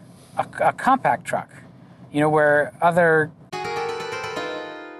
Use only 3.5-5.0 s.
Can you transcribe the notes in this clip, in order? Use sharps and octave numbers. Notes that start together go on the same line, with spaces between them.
F#4 G#4
G#4 A#4
G4 A4
A4 B4
A4 B4
A#4 C5
A4 B4
D#4 F4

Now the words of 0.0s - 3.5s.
a, a, compact truck, you know, where other,